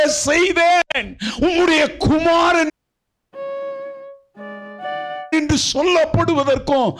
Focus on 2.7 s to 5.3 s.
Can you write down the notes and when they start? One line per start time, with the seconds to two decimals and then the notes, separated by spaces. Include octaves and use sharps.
3.35 C#5
4.36 G#3 D5
4.80 D5 F#5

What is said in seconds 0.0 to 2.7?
செய்தேன். உம்முடைய குமாரன்